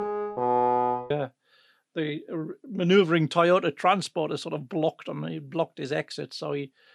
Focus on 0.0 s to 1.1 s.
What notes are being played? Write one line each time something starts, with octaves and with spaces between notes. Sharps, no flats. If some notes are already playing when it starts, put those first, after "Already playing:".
Already playing: G#3
B2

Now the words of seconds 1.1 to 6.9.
Uh, the maneuvering Toyota transporter sort of blocked him. He blocked his exit, so he